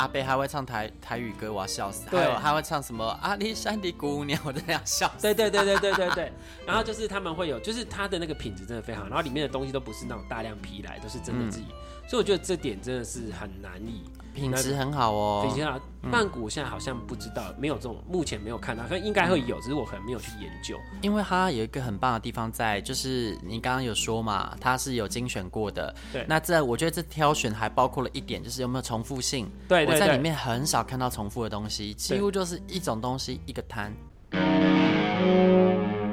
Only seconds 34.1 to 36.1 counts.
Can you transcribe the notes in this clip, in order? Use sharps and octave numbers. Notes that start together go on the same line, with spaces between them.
F#2 D#3
F#2
A#2
G#2
G#2 F#3